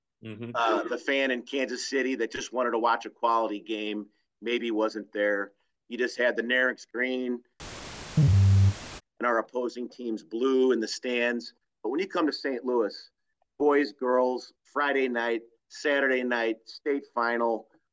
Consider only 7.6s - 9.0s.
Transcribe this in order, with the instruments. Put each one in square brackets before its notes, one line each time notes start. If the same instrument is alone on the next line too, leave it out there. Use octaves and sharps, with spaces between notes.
[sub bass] D#3
C#3
F#2
G2